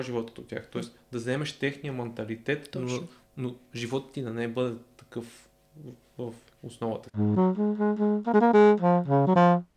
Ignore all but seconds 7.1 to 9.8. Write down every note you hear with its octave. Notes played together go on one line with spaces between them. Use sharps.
G#2
F#3
G#3
G#3
G#3
A#3
G#3
A#3
G#3
F3
C#3
F#3
F3